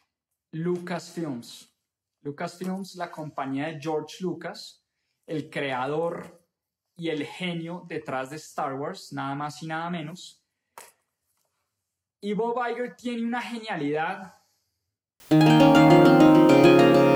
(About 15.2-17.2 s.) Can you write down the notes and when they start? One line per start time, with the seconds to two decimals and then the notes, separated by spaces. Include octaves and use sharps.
15.31 D#3
15.41 G#5
15.46 A#3 G5
15.60 C#4
15.75 D#3 F5
15.90 F3 F5
16.05 C4
16.20 D#4
16.35 F3
16.49 C#3 G5
16.64 F3 G#5
16.79 A#3 A#5
16.94 C#3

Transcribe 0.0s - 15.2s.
Lucasfilms. Lucasfilms, la compañía de George Lucas, el creador y el genio detrás de Star Wars, nada más y nada menos. Y Bob Iger tiene una genialidad